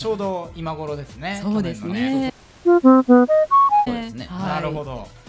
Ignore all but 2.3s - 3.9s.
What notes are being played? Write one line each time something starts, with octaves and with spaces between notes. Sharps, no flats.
F4
C4
B3
D#5
C#6
G#5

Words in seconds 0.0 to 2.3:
ちょうど今頃ですね。そうですね。